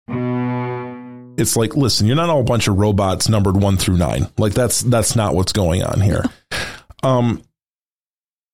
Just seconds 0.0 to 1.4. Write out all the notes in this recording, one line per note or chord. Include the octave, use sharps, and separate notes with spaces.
B2